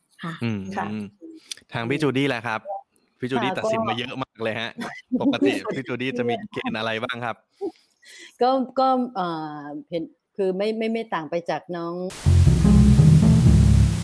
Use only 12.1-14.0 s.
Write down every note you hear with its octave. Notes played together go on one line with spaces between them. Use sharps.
F1
B1 E3
C2 F3 G#3
F1 G2 B2 D#3
D1 A#1 E3 A3
C#2 G#2 E3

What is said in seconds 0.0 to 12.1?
ค่ะอืมค่ะอืมทางพี่จูดี้แหละครับพี่จูดี้ค่ะตัดสินก็มาเยอะมากเลยฮะปกติพี่จูดี้จะมีเกณฑ์อะไรบ้างครับก็ก็เอ่อเห็นคือไม่ไม่ไม่ต่างไปจากน้อง